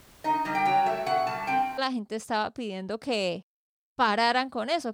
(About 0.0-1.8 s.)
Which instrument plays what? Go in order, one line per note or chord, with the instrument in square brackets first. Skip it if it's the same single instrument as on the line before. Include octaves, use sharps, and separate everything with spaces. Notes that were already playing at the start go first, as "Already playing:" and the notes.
[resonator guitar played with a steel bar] D#4 D#5
G3 D#5
G5
F#3 G5
A3 E5
B2 F#5
G3 A5
C4 G5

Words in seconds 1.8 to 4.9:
la gente estaba pidiendo que pararan con eso,